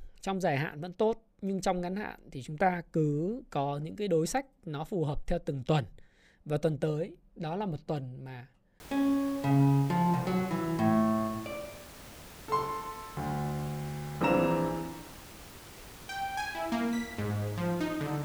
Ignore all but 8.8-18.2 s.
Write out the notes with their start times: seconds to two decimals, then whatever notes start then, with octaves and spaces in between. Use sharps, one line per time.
8.91 C#4
9.44 C#3
9.90 F3
10.14 C2
10.27 F#3
10.51 E3
10.79 A2
11.46 D5
12.48 A4 C6
13.17 D2
14.21 A#1 E3 C4 D4 A#5 E7
16.09 G5
16.37 G#5
16.55 E4
16.72 A#3
16.93 B6
17.18 G#2
17.58 F3
17.81 D#4
18.01 D3